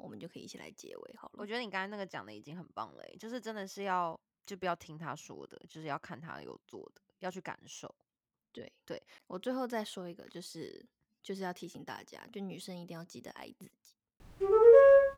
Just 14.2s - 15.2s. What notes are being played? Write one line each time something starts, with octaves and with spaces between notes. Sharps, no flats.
G4
A4
A#4
C#5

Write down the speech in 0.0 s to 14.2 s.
我们就可以一起来结尾好了。我觉得你刚才那个讲的已经很棒了耶，就是真的是要就不要听他说的，就是要看他有做的，要去感受。对对，我最后再说一个，就是就是要提醒大家，就女生一定要记得爱自己。